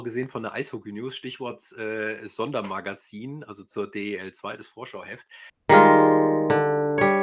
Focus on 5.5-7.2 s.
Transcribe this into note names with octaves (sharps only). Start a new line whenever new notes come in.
D#3 G3 G#3 F4
D3
G3 C#5